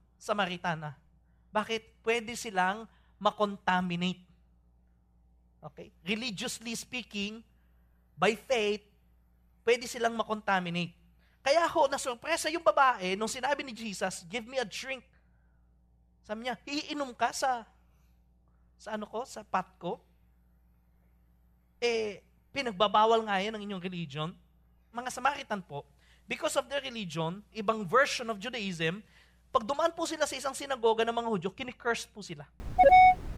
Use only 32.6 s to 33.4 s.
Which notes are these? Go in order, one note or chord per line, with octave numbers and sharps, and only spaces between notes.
F#5
C#5
F#5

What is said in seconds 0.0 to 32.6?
Samaritana. Bakit? Pwede silang makontaminate Okay? Religiously speaking, by faith, pwede silang makontaminate. Kaya ho, nasurpresa yung babae nung sinabi ni Jesus, give me a drink. Sabi niya, iinom ka sa, sa ano ko, sa pot ko? Eh, pinagbabawal nga yan ng inyong religion. Mga Samaritan po, because of their religion, ibang version of Judaism, pag dumaan po sila sa isang sinagoga ng mga Hudyo, kinikurse po sila.